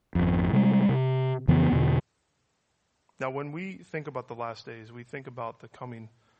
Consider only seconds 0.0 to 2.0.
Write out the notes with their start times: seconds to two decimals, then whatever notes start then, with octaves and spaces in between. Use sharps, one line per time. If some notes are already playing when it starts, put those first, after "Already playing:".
0.15 G#1 F2
0.53 C3 G3 G#3
0.89 C3
1.48 F2 C#3 E3 B3
1.72 E2 B2 D3